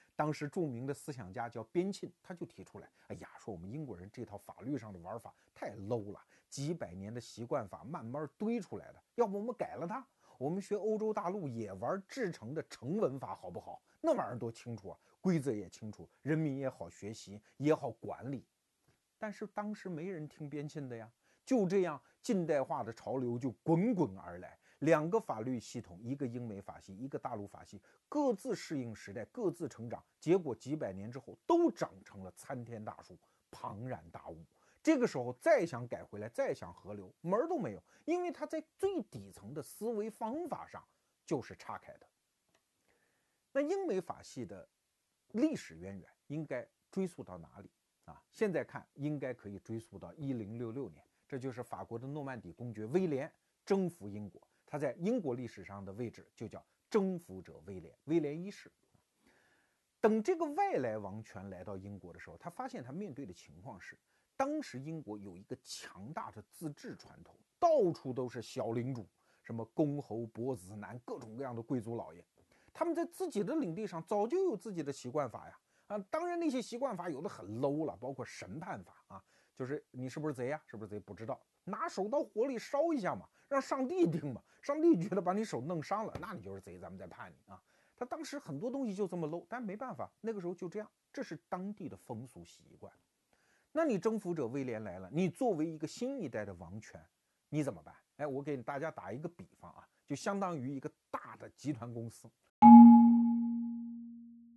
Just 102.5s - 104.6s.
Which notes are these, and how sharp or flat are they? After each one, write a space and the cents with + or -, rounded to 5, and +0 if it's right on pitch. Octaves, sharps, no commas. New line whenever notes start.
A#3 +10 G#5 +25